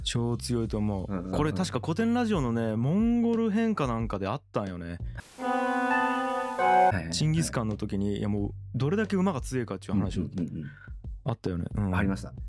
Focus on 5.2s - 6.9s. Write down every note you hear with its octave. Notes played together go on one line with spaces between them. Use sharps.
B3 C4
A5
F#3 C5 C#5 F#5 G#5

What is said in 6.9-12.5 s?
チンギスカンの時にいやもうどれだけ馬が強いかっていう話をうんうんうんうんあったよね、うん。ありました。